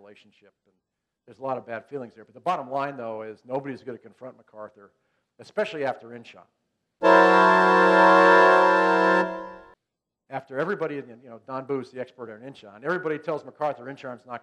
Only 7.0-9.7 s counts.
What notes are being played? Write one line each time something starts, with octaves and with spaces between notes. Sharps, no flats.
F#3 E4 A#4 C5 C#5 A5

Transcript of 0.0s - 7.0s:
relationship. And there's a lot of bad feelings there. But the bottom line, though, is nobody's going to confront MacArthur, especially after Inchon.